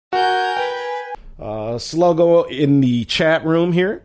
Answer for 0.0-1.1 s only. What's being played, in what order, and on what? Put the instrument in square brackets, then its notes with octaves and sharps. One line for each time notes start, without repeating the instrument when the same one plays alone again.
[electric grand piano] F#4 [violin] A#4 G6 [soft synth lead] G#5
[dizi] B4 [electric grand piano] G5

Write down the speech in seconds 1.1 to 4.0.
Uh, Sluggo in the chat room here.